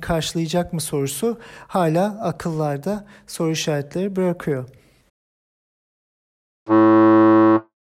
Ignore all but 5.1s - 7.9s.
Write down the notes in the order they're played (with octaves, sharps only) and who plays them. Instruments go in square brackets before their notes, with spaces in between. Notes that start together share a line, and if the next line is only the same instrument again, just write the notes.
[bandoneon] A2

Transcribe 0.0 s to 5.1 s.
karşılayacak mı sorusu hala akıllarda soru işaretleri bırakıyor.